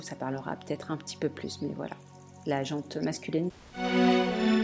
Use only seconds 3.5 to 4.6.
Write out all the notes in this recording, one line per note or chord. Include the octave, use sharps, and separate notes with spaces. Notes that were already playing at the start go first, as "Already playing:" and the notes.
F#3 B3 F#5
A3 F#4 A6